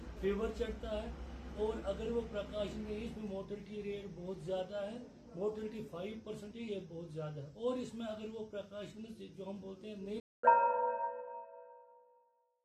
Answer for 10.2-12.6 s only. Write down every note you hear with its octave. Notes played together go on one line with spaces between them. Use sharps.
B4 C#5 E5 A#5